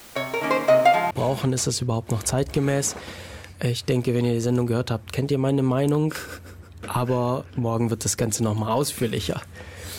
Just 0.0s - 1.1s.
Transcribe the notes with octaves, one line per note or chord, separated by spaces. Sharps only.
C3 C#5
A#4
D#3 A#3 C#4
C5
C3 D#5
F5
F3 G#3